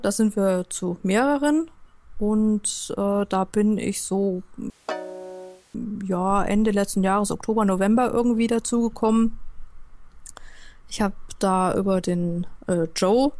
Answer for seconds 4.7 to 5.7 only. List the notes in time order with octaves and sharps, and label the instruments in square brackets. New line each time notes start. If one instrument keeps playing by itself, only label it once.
[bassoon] F#3 [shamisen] D#4 D5 F#5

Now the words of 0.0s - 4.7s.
Da sind wir zu mehreren. Und äh, da bin ich so,